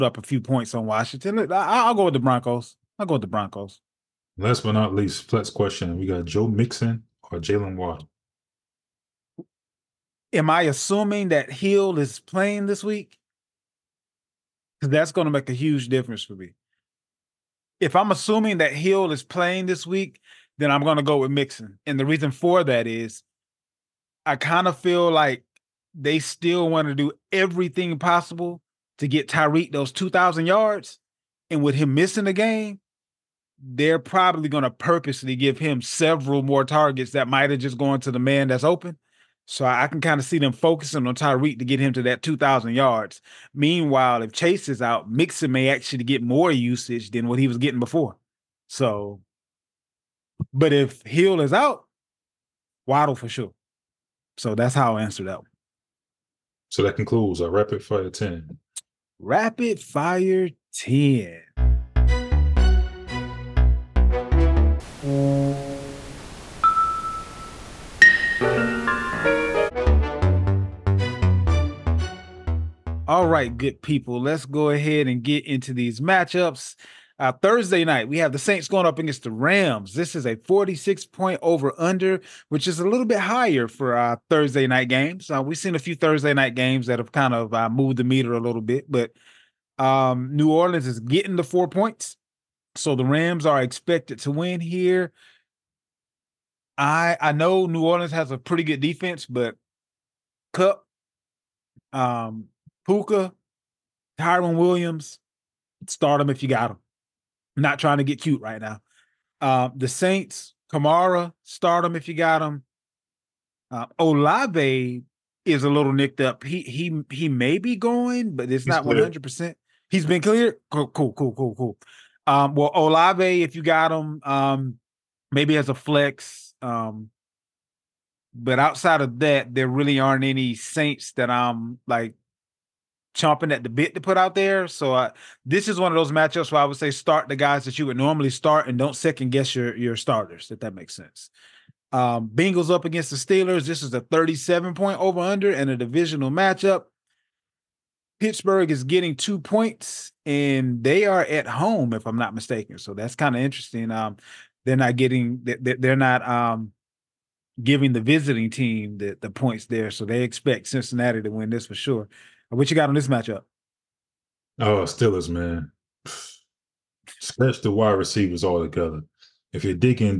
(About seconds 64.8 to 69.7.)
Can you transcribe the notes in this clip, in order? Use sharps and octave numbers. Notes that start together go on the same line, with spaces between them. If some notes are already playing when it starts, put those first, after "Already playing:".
C#3
E6
A#6
B2 G4 A4 D5 F#6
A#3 F6 E7
C6 D6 F6 G#6 A6
A1
D#4 A#4 C#5 A#5 G#6 D7
G#4 A#4 D5 D#5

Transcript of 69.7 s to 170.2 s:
All right, good people. Let's go ahead and get into these matchups. Uh, Thursday night, we have the Saints going up against the Rams. This is a 46 point over under, which is a little bit higher for uh, Thursday night games. Uh, we've seen a few Thursday night games that have kind of uh, moved the meter a little bit, but um, New Orleans is getting the four points. So the Rams are expected to win here. I I know New Orleans has a pretty good defense, but Kupp, um, Puka, Kyren Williams, start them if you got them. Not trying to get cute right now. Uh, the Saints, Kamara, start them if you got them. Uh, Olave is a little nicked up. He he he may be going, but it's He's not one hundred percent. He's been cleared. Cool, cool, cool, cool, cool. Um, well, Olave, if you got him, um, maybe as a flex. Um, but outside of that, there really aren't any Saints that I'm like chomping at the bit to put out there. So uh, this is one of those matchups where I would say start the guys that you would normally start and don't second guess your your starters, if that makes sense. Um, Bengals up against the Steelers. This is a 37 point over under and a divisional matchup. Pittsburgh is getting two points and they are at home, if I'm not mistaken. So that's kind of interesting. Um, they're not getting they're not um giving the visiting team the, the points there. So they expect Cincinnati to win this for sure. What you got on this matchup? Oh, Steelers, man. Scratch the wide receivers all together. If you're digging